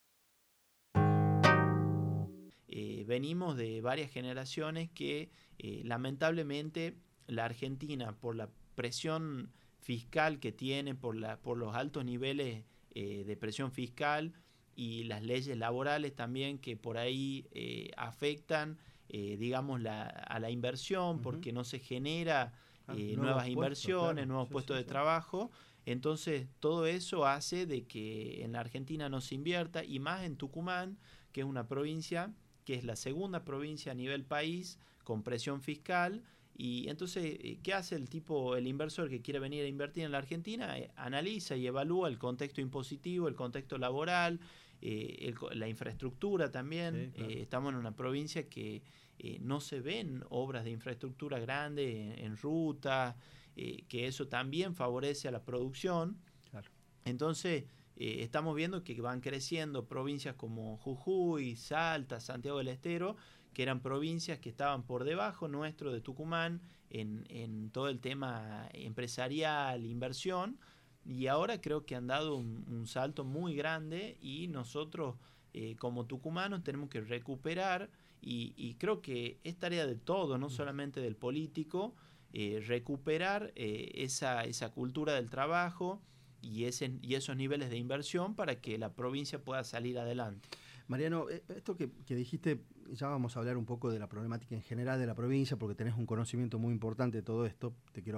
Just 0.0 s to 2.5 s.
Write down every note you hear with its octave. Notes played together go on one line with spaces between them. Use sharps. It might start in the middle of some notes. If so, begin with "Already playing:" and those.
G#2 D#3
F#3 D#4 G4